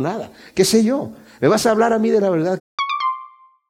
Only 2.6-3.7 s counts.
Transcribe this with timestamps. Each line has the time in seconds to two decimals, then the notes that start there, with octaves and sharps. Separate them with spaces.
2.79 C#6
2.89 D6
3.00 C6